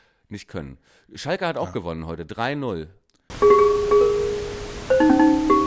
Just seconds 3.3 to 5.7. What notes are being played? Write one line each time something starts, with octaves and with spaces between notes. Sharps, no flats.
G#4
G4
G#4
G#4
A#4
C5
D#4
C#4
D#4
G4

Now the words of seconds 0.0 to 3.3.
nicht können. Schalke hat auch gewonnen heute. 3-0.